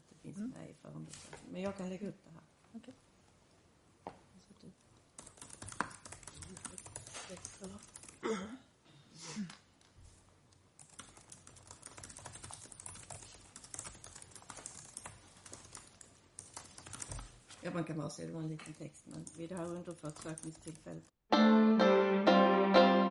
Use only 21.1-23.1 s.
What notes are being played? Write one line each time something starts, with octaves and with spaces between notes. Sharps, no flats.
A3 D4 A4 C5
G3 D4 A4 C5
G3 C4 F4 C5
C4 F4 C5